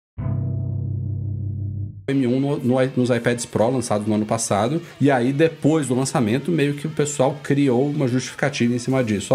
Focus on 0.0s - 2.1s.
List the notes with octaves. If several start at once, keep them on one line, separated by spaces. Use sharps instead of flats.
G#1 G2 C3 B3